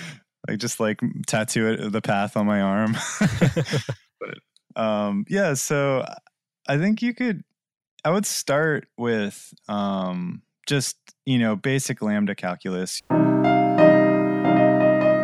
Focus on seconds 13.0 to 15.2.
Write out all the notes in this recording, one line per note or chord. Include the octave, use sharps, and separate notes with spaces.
C3 G3 D#4
F5
C3 G3 D#4 D#5
C3 G3 D#4 F5
D#5
D#5
D#5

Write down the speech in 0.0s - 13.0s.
like just like tattoo it the path on my arm. but um yeah, so I think you could I would start with um just, you know, basic lambda calculus.